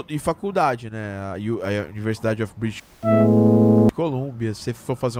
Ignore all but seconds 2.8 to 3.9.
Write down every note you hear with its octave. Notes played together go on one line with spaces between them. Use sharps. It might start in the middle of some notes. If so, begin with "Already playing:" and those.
A2 G#3 B3 E5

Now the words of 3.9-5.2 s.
Columbia, se for fazer